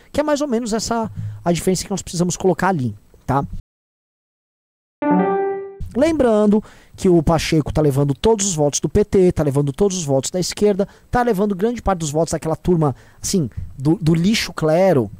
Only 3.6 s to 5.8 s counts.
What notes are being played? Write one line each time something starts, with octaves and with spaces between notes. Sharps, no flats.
D4
F#3
G4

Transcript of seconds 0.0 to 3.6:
Que é mais ou menos essa a diferença que nós precisamos colocar ali, tá?